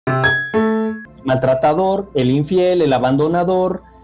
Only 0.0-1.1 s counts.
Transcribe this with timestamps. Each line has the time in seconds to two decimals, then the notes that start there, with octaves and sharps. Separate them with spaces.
0.07 C3
0.24 G#6
0.54 A3